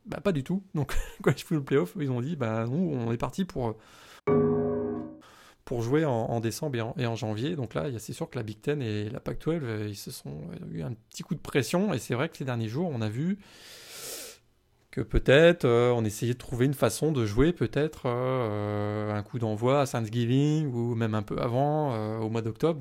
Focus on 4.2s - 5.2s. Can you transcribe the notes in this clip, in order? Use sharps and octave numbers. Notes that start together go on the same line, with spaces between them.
G#1 D#2 B3 G#4